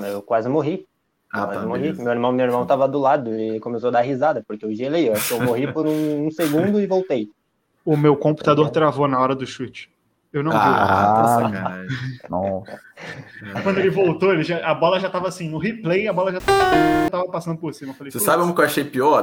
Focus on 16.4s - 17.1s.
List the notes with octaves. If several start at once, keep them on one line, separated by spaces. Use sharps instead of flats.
G4
F#4
D#3 F4